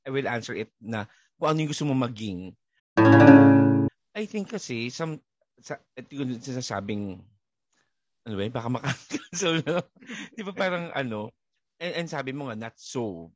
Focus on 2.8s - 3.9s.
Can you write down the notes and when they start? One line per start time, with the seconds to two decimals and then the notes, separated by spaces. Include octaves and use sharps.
2.97 A2
3.05 C#4
3.12 C#3
3.20 D3
3.27 C#3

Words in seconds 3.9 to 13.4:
I think kasi, some, sa, ito yung sinasabing, ano ba yun, baka makancel na. Di ba parang ano, and, and sabi mo nga, not so.